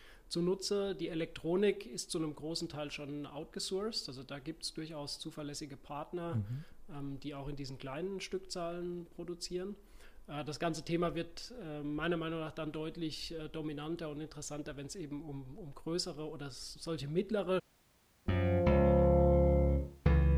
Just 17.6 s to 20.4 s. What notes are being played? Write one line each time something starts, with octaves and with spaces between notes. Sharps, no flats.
F#2 F3
C#2
C#2 E3